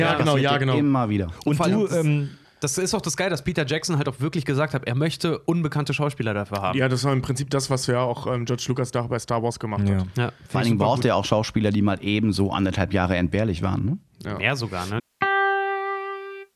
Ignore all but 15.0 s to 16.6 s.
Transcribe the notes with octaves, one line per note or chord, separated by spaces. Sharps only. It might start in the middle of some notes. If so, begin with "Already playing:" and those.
G4